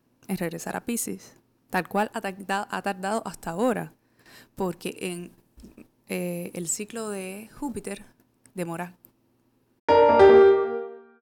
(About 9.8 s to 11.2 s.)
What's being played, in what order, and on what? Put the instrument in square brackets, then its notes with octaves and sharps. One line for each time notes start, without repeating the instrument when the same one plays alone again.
[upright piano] D4 A#4
A#3
G4
A#3